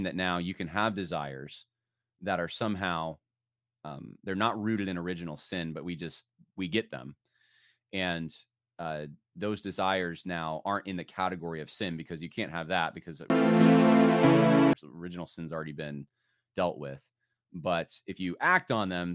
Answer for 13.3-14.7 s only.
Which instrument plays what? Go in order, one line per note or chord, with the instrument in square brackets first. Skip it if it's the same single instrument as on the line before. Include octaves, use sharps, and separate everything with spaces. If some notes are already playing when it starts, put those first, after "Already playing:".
Already playing: [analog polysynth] E3 A3 C4 F4
E3 A3 C4 F4
C#3 E3 A3 C#4 E4